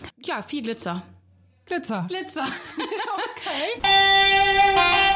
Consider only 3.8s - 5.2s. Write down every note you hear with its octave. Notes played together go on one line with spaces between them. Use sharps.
G4
F4
G4